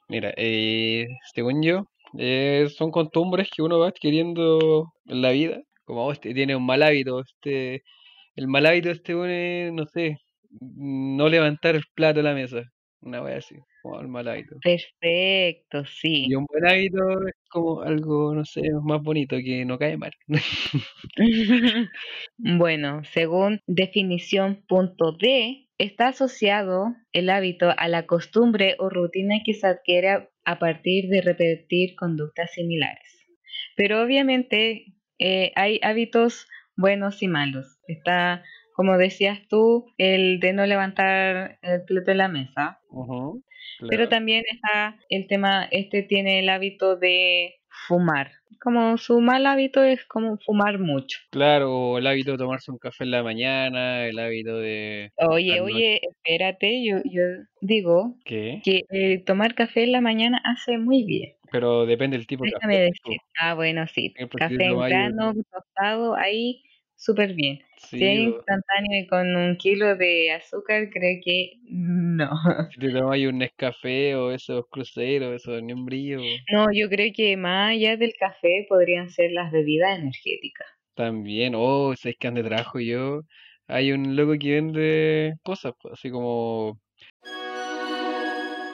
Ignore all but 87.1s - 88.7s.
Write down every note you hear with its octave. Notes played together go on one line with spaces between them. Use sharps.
B3 D#4 F#4 G#6
F#6
F#6
G#6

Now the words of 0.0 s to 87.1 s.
Mira, eh, según yo, eh, son costumbres que uno va adquiriendo en la vida. Como oh, este tiene un mal hábito, este, el mal hábito este es, no sé, no levantar el plato de la mesa. Una wea así, como el mal hábito. Perfecto, sí. Y un buen hábito es como algo, no sé, más bonito que no cae mal. Bueno, según definición punto D, está asociado el hábito a la costumbre o rutina que se adquiere a, partir de repetir conductas similares. Pero obviamente eh, hay hábitos buenos y malos. Está, como decías tú, el de no levantar el plato de la mesa. Pero también está el tema, este tiene el hábito de fumar. Como su mal hábito es como fumar mucho. Claro, el hábito de tomarse un café en la mañana, el hábito de... Oye, oye, espérate, yo, yo digo que eh, tomar café en la mañana hace muy bien. Pero depende del tipo de café. Decir. Ah, bueno, sí. Café en grano, tostado, ahí súper bien. si es instantáneo y con un kilo de azúcar, creo que no. Si tomas un Nescafé o esos cruceros, esos ni un brillo. No, yo creo que más allá del café podrían ser las bebidas energéticas. También, oh, ¿sabes que ande trabajo yo? Hay un loco que vende cosas, pues, así como